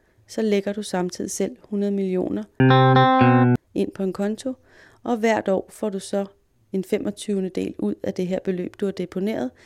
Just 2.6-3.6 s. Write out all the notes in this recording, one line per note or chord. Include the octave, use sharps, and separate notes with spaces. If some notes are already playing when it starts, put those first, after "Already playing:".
Already playing: C3
C4
C4
B2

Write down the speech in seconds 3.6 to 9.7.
ind på en konto, og hvert år får du så en 25. del ud af det her beløb, du har deponeret,